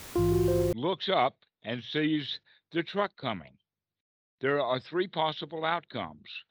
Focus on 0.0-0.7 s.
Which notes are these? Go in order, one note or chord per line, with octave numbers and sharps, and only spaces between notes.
A#1 G#2 E3 F4
F#4
C5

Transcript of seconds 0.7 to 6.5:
looks up and sees the truck coming. There are three possible outcomes.